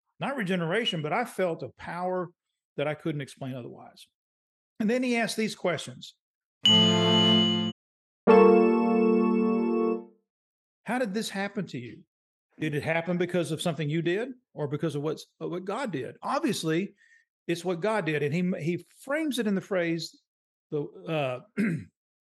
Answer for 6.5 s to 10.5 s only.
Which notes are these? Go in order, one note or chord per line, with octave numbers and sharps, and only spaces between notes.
A2 F3 A3 F4 F#7
G3 A#3 F4 A4 C#6 E7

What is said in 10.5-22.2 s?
How did this happen to you? Did it happen because of something you did or because of what's, what God did? Obviously, it's what God did, and he he frames it in the phrase the uh,